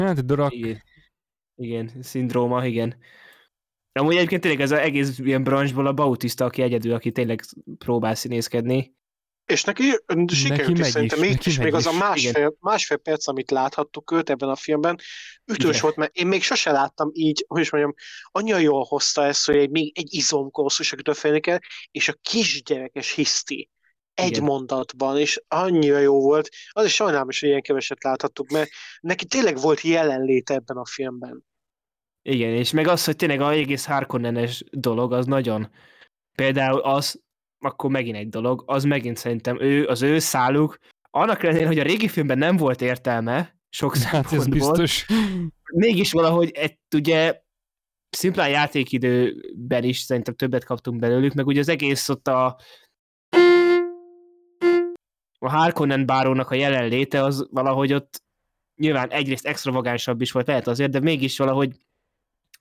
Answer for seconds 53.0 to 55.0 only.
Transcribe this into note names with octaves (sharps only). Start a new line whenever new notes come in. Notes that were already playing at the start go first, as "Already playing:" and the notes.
F4
F4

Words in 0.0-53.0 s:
Hát, drak, Igen. Igen, szindróma, igen. Amúgy egyébként tényleg ez az egész ilyen branchból a Bautista, aki egyedül, aki tényleg próbál színészkedni. És neki sikerült megy is is, szerintem így neki is, még az a is. másfél, másfél perc, amit láthattuk őt ebben a filmben, ütős Igen. volt, mert én még sose láttam így, hogy is mondjam, annyira jól hozta ezt, hogy egy, még egy izomkorszus, akitől félni kell, és a kisgyerekes hiszti egy Igen. mondatban, és annyira jó volt. Az is sajnálom, hogy ilyen keveset láthattuk, mert neki tényleg volt jelenléte ebben a filmben. Igen, és meg az, hogy tényleg a egész Harkonnenes dolog, az nagyon... Például az, akkor megint egy dolog, az megint szerintem ő, az ő száluk, annak ellenére, hogy a régi filmben nem volt értelme, sok Hát ez biztos. mégis valahogy egy, ugye szimplán játékidőben is szerintem többet kaptunk belőlük, meg ugye az egész ott a,